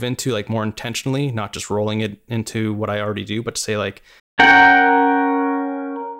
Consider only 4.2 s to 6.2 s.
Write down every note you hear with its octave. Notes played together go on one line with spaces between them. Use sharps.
C#4 A#4 F#5 G5